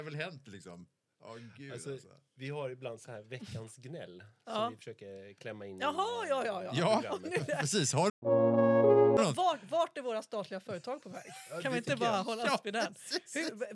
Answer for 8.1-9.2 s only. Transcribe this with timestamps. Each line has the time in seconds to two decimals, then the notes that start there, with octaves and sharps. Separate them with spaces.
8.24 A#2 A#3 C#4 C#5
8.52 C#5
8.81 G#4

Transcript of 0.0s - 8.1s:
väl hänt liksom. Ja, gud Alltså, alltså. vi har ibland så här veckans gnäll Ja. som vi försöker klämma in i, Jaha, eh, ja, ja, ja. Ja, programmet. precis. Har